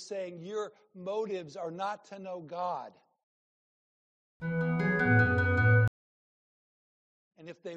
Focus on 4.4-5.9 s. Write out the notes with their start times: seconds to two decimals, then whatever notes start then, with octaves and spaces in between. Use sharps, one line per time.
4.41 E3 B3
4.61 B3
4.80 F#3 G#4
4.99 B3
5.05 A2
5.19 F#2 B3
5.38 B3
5.56 A2 B3